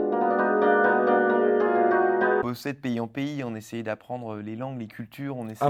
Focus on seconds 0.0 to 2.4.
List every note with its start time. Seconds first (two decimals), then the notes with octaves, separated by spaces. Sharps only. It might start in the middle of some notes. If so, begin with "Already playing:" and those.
Already playing: B2 G#3 D4 F4
0.12 A#3
0.21 B3
0.30 D4
0.38 G#3 B3 D#4
0.62 A#3 D4
0.84 B2 B3 D#4
1.07 A#3 D4
1.29 G#3 A#3
1.60 F4 G#4
1.75 B2
1.91 D#4 F#4
2.21 G#3 B3 D#4